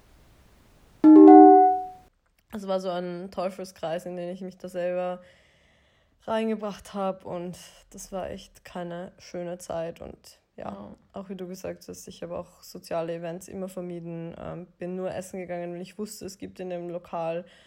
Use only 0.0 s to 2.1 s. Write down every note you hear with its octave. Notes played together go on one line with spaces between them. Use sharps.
D#4
G4
F#5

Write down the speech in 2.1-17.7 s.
es war so ein Teufelskreis, in den ich mich da selber reingebracht habe und das war echt keine schöne Zeit und ja, ja, auch wie du gesagt hast, ich habe auch soziale Events immer vermieden, ähm, bin nur essen gegangen, wenn ich wusste, es gibt in dem Lokal